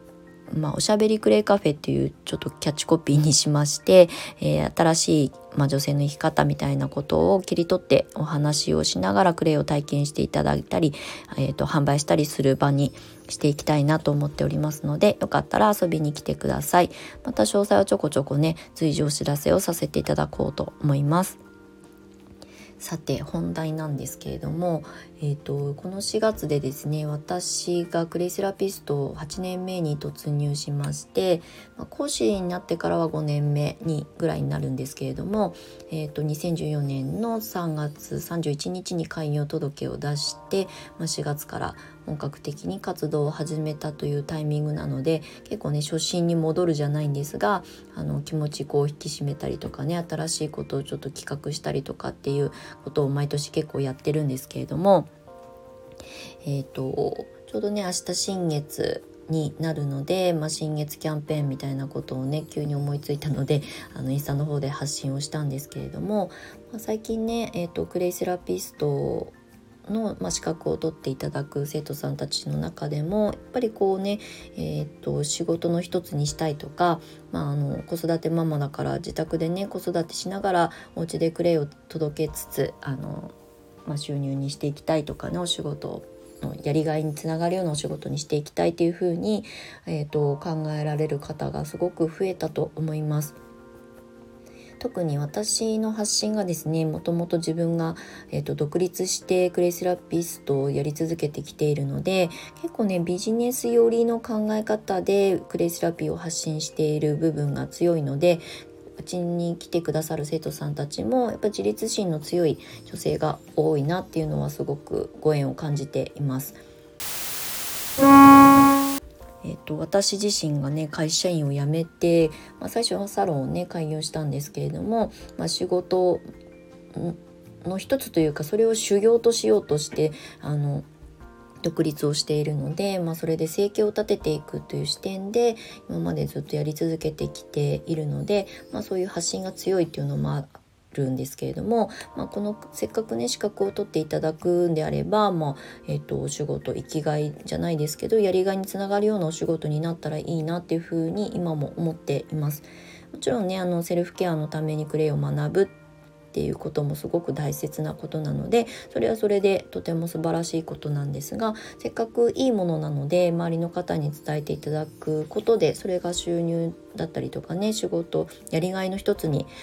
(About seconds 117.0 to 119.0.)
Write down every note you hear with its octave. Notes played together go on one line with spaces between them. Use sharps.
C#4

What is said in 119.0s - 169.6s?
えっと、私自身がね会社員を辞めて、まあ、最初はサロンをね開業したんですけれども、まあ、仕事の一つというかそれを修行としようとしてあの独立をしているので、まあ、それで生計を立てていくという視点で今までずっとやり続けてきているので、まあ、そういう発信が強いっていうのもあるんですけれども、まあ、このせっかくね資格を取っていただくんであれば、まあえーと、お仕事生きがいじゃないですけどやりがいにつながるようなお仕事になったらいいなっていうふうに今も思っています。もちろんねあのセルフケアのためにクレイを学ぶっていうこともすごく大切なことなのでそれはそれでとても素晴らしいことなんですがせっかくいいものなので周りの方に伝えていただくことでそれが収入だったりとかね仕事やりがいの一つに